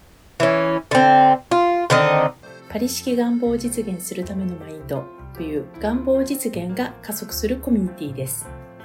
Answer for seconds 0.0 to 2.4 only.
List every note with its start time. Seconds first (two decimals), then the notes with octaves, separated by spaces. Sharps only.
0.40 E3 C#4
0.91 D3 C4
1.51 F4
1.90 D3 D#3 C4 D#5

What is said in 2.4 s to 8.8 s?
パリ式願望を実現するためのマインドという願望実現が加速するコミュニティです。